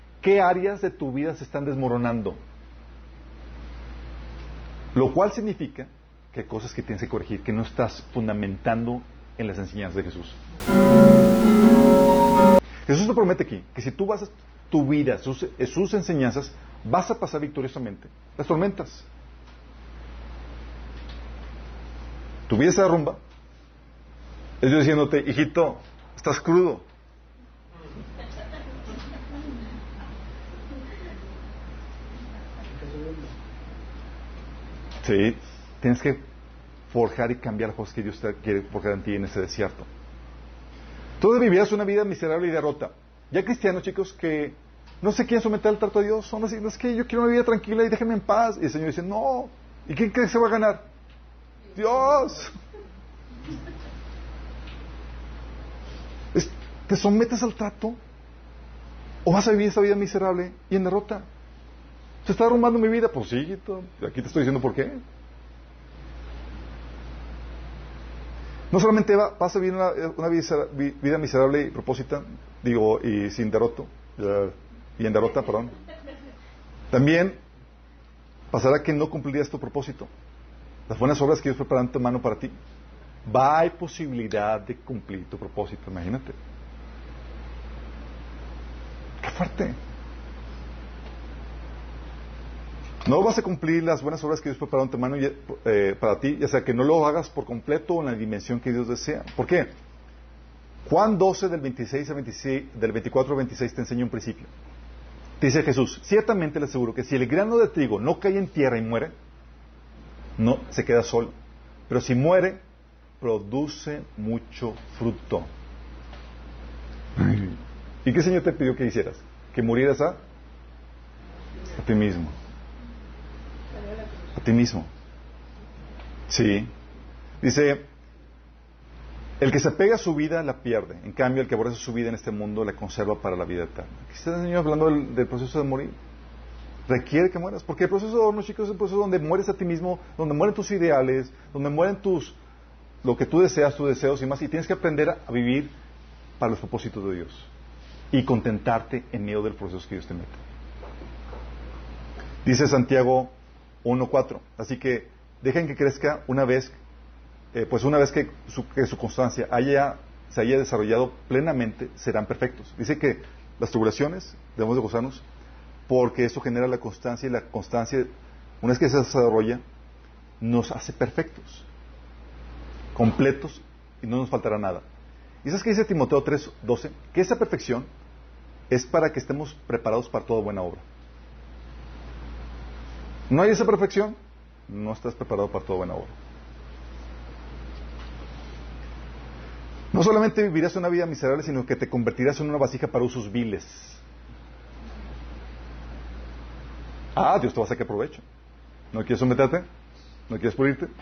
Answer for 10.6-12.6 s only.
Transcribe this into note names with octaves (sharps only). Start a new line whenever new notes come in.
C#3 E3 F#3 G3 B3 F4
F#3 G3 A3 F4
G3 A3 E4 G#4
D#3 F#3 A#3 C4 F#4
A#5
D2 G3 C#5 D#6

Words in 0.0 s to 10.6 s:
qué áreas de tu vida se están desmoronando. Lo cual significa que hay cosas que tienes que corregir, que no estás fundamentando en las enseñanzas de Jesús.